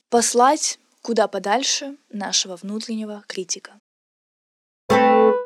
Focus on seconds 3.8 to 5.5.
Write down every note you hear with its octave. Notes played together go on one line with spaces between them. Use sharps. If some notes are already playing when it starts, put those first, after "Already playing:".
A3 C4 A4 B4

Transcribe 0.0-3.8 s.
Послать куда подальше нашего внутреннего критика.